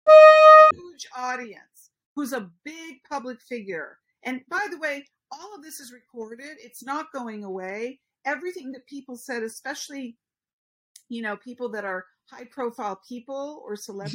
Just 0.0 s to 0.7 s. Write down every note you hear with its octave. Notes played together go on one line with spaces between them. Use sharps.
D#5